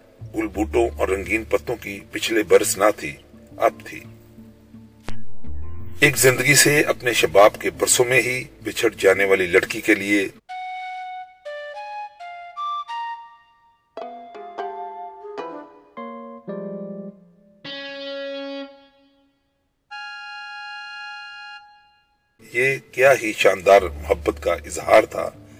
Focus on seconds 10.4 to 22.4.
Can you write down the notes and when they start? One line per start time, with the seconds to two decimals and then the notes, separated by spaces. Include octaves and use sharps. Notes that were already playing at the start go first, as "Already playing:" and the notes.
10.49 F#5
11.45 D5
11.75 G#5
12.20 F5
12.57 D6
12.88 A#5
13.97 B3 E5 F5
14.35 G#3 F4 G4 G#4
14.58 G#3 G4 F#5 A5
15.21 G#4
15.38 E3 F3 B3 E4 B4
15.49 D4
15.97 A#3 C#5 C6
16.48 F3 G3 G#3 D5
17.66 C#4
19.91 G#5 F6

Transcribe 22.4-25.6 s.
یہ کیا ہی شاندار محبت کا اظہار تھا